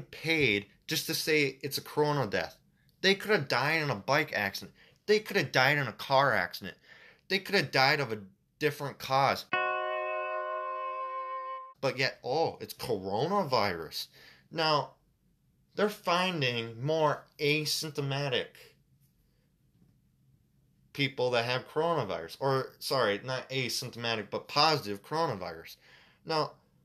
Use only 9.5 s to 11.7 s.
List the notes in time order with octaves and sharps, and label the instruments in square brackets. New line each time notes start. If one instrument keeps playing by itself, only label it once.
[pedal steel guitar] F#4 [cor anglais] C5 [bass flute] D#5